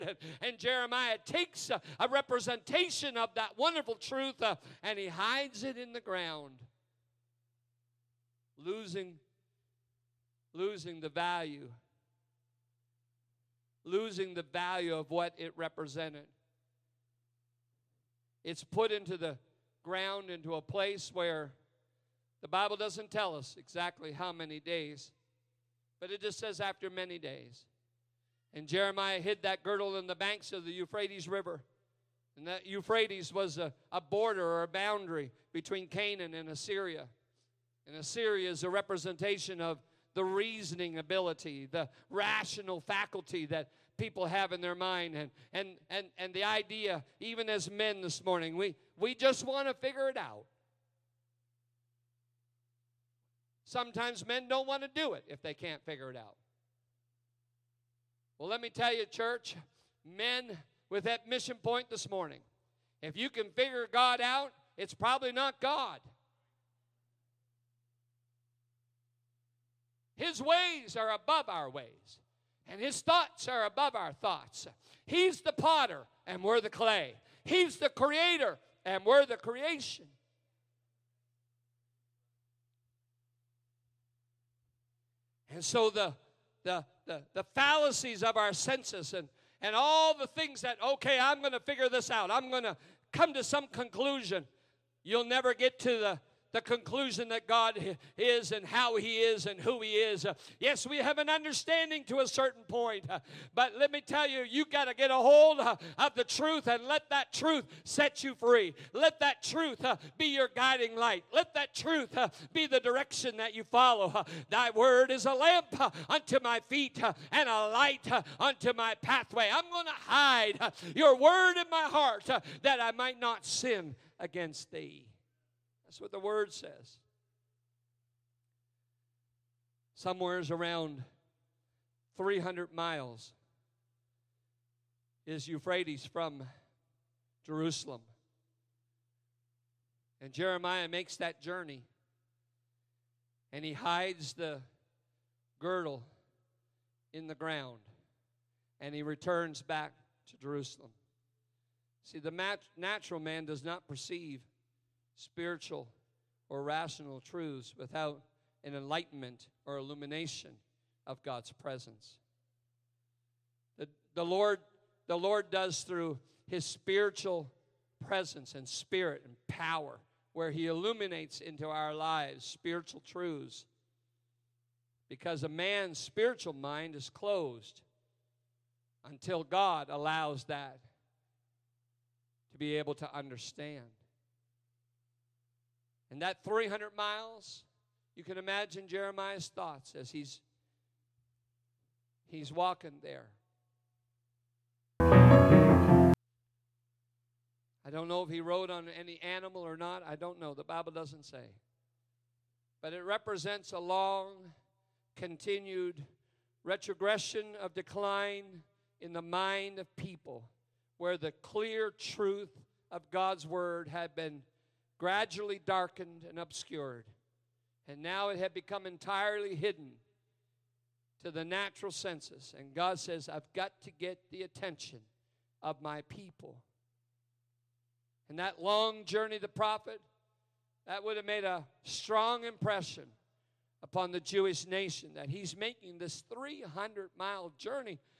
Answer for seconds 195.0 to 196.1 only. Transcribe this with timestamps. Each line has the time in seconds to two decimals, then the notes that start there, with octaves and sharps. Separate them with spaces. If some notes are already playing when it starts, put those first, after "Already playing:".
Already playing: E2
195.12 B2 F#3
195.31 F#2 C#5
195.50 D#3 F#3
195.69 F2
195.88 C3 F3